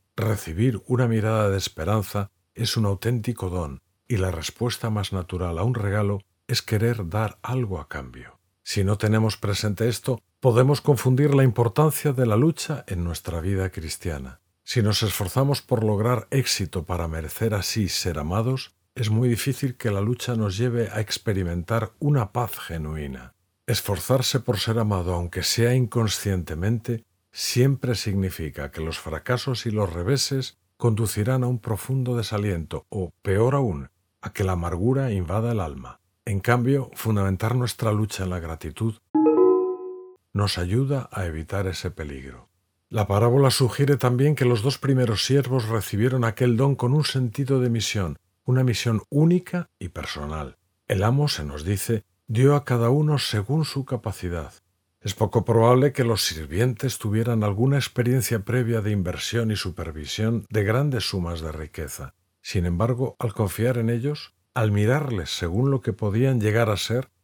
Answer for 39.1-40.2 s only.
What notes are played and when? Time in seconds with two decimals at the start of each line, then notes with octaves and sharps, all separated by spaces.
39.15 D#4
39.26 A#4
39.37 F#4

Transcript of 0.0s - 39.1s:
Recibir una mirada de esperanza es un auténtico don, y la respuesta más natural a un regalo es querer dar algo a cambio. Si no tenemos presente esto, podemos confundir la importancia de la lucha en nuestra vida cristiana. Si nos esforzamos por lograr éxito para merecer así ser amados, es muy difícil que la lucha nos lleve a experimentar una paz genuina. Esforzarse por ser amado, aunque sea inconscientemente, siempre significa que los fracasos y los reveses conducirán a un profundo desaliento o, peor aún, a que la amargura invada el alma. En cambio, fundamentar nuestra lucha en la gratitud